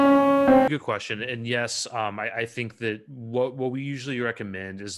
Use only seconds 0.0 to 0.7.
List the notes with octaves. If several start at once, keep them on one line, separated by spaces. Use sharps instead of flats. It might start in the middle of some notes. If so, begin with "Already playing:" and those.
Already playing: C#4
C4